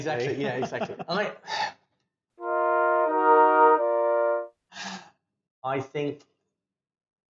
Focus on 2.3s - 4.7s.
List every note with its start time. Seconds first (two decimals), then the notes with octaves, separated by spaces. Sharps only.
2.39 F4 A#4 D#5
3.06 D#4 F#4 A#4 D#5
3.74 F4 A#4 D5